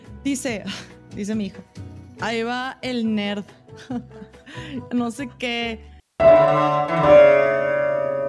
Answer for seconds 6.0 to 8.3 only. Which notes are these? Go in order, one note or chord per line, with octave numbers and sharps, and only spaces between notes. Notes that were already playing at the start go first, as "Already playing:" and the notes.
D3 E5
C#3
D3
D3
E3
D3
C#3 D5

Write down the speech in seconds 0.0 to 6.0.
dice, dice mi hijo, ahí va el nerd. no sé qué.